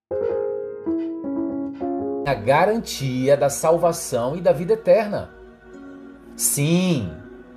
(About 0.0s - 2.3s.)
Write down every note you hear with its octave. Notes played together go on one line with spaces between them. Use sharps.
G#4 C5
A#4
G#4 C5
E4
C#4
E4
C#4
C#4 F4
F4 G#4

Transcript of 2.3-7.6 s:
a garantia da salvação e da vida eterna. Sim,